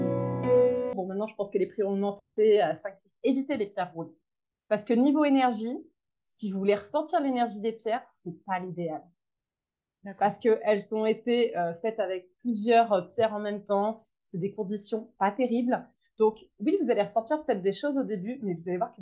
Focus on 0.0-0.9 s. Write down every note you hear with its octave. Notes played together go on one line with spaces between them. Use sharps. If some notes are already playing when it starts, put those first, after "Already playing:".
Already playing: B2 F#3 B3 C#4 E4
B3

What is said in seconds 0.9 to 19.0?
Bon, maintenant, je pense que les prix ont augmenté à 5-6. Évitez les pierres roulées. Parce que niveau énergie, si vous voulez ressentir l'énergie des pierres, c'est pas l'idéal. Parce qu'elles ont été euh, faites avec plusieurs euh, pierres en même temps. C'est des conditions pas terribles. Donc, oui, vous allez ressentir peut-être des choses au début, mais vous allez voir que